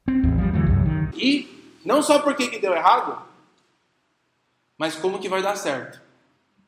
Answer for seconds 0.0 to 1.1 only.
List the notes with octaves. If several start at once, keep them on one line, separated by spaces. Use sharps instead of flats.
C4
A1 E2
F3 G3
D3 E3 F#3 A3
C2 F#2
D#3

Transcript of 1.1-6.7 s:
E não só por que, que deu errado, mas como que vai dar certo.